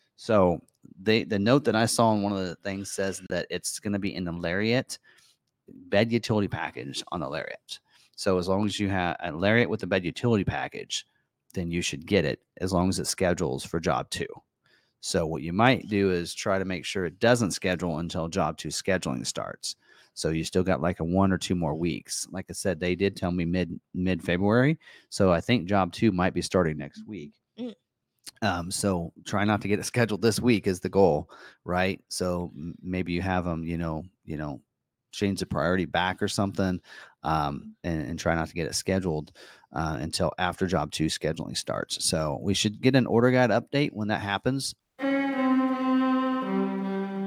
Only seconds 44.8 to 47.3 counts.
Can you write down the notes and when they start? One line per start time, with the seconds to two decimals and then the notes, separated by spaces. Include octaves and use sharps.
45.00 C#4
45.36 C4
45.73 C4
46.46 G3
46.83 G3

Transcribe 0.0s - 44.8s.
So they the note that I saw in one of the things says that it's going to be in the Lariat bed utility package on the Lariat. So as long as you have a Lariat with the bed utility package, then you should get it as long as it schedules for job two. So what you might do is try to make sure it doesn't schedule until job two scheduling starts. So you still got like a one or two more weeks. Like I said, they did tell me mid mid February. So I think job two might be starting next week. Mm. Um, so try not to get it scheduled this week is the goal, right? So maybe you have them, you know, you know, change the priority back or something, um, and, and try not to get it scheduled uh, until after job two scheduling starts. So we should get an order guide update when that happens.